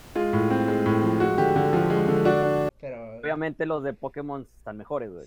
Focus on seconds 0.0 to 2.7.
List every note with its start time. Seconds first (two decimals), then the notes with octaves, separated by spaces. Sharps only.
0.15 G#3 F4
0.33 A2
0.50 C4
0.68 G#3
0.86 A2
1.02 F3
1.20 G#3 F#4
1.38 D3 G4
1.56 D3
1.73 F3
1.90 G#3
2.08 D3
2.25 D4 F#4
2.42 D4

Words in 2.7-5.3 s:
Pero. Obviamente los de Pokémon están mejores, güey.